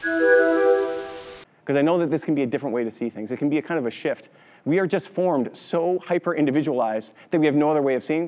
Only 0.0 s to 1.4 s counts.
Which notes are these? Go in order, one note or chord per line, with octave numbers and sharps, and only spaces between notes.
E4 F#6 G#6
G4 B4
E4
G4 B4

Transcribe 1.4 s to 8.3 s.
because I know that this can be a different way to see things, it can be a kind of a shift. We are just formed so hyper individualized that we have no other way of seeing